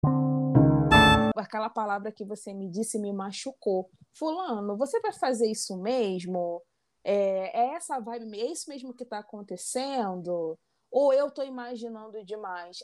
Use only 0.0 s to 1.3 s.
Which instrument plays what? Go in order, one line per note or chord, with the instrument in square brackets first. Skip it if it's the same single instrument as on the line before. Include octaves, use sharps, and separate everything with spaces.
[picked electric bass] D3 C4
[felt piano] C#2 D#3
[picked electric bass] G#1 D2 [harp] A2 D4 E6 [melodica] A5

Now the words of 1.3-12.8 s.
Aquela palavra que você me disse me machucou. Fulano, você vai fazer isso mesmo? É, é essa vibe, é isso mesmo que está acontecendo? Ou eu estou imaginando demais?